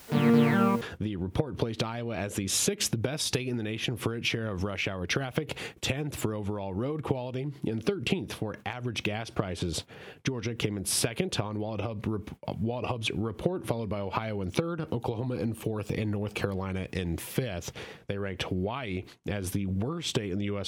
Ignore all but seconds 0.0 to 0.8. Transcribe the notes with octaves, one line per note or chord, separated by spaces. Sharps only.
A#2 D3 A#3
D3
G3